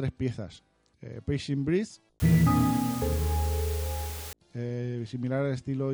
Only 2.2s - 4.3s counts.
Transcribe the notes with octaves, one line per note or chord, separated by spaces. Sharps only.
E2 A#2 D#3 E3 A#3 B6
B2 A#3 C4 D4 G#5 D#6
D#2 G#4 A4 C5 G#5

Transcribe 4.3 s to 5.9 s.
eh, similar al estilo